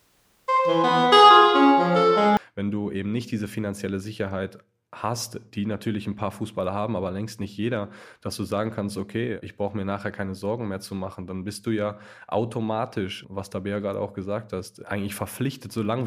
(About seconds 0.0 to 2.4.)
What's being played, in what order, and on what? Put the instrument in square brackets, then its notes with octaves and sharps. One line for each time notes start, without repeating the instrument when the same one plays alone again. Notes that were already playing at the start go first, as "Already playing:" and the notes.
[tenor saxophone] C5
E3
B3
G#4
F4
C#4
F3
A4
G#3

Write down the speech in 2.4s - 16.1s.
wenn du eben nicht diese finanzielle Sicherheit hast, die natürlich ein paar Fußballer haben, aber längst nicht jeder, dass du sagen kannst, okay, ich brauche mir nachher keine Sorgen mehr zu machen, dann bist du ja automatisch, was da Bea gerade auch gesagt hast, eigentlich verpflichtet, so lange